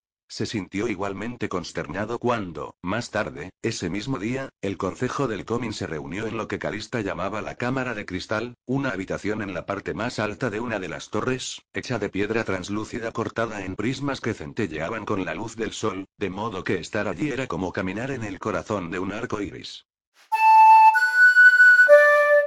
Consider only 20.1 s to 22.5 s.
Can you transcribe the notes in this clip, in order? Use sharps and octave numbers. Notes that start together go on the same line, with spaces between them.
A5
F#6
D5